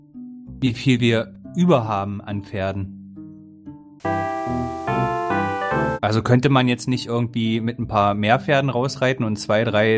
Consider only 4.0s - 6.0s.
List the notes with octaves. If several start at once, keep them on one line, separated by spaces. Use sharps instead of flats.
G2 E3 E4 G4
E2 B2
C2 B2 F4 A4
G2 E3 G4 B4
D5
D2 C3 E3 A4 C5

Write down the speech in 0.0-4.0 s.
Wie viel wir über haben an Pferden?